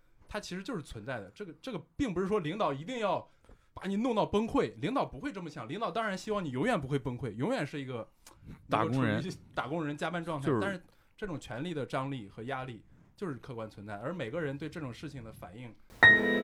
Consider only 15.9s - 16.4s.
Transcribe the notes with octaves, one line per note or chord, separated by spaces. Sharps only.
F3 G#3 B3 E4 A4 A#6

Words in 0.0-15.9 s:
它其实就是存在的。这个这个并不是说领导一定要把你弄到崩溃，领导不会这么想。领导当然希望你永远不会崩溃，永远是一个打工人打工人加班状态。就是但是这种权力的张力和压力就是客观存在，而每个人对这种事情的反应